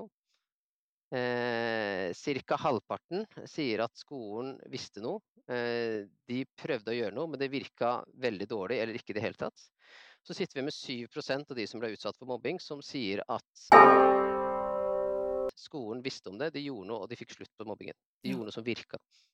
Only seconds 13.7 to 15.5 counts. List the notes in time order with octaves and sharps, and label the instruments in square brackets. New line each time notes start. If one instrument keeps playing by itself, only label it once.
[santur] G3 C4 C#6 [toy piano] A4 E5 G#5